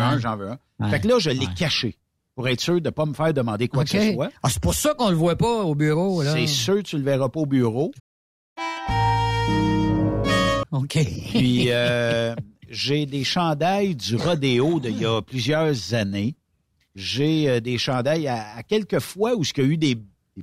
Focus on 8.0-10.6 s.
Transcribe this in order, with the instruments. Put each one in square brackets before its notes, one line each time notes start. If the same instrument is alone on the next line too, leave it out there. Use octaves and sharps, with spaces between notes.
[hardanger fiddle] E4 [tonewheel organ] G5 A#5
[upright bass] A1 [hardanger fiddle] A#4
[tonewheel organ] F3 G#3 D#4
[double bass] G#1 C#3
[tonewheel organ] F#3 C#4 [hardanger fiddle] C#5 D#5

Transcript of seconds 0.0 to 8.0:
un, j'en veux un. Ouais. Fait que là, je l'ai Ouais. caché pour être sûr de pas me faire demander quoi que ce soit. Ah, c'est pour ça qu'on le voit pas au bureau, là. C'est sûr que tu le verras pas au bureau.